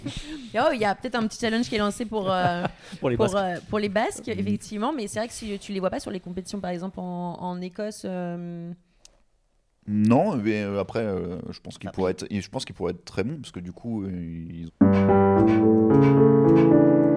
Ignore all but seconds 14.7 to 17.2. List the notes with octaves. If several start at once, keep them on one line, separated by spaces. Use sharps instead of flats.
G2
G3
A2
A3
C#3
A3
E3
D4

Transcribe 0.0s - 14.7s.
Oh, il y a peut-être un petit challenge qui est lancé pour, euh, Pour les pour, Basques. euh, pour les Basques, effectivement, mais c'est vrai que si tu les vois pas sur les compétitions, par exemple en, en Écosse, euh, Non, mais euh, après, euh, je pense qu'ils Ah. pourraient être, je pense qu'ils pourraient être très bons parce que du coup, euh, ils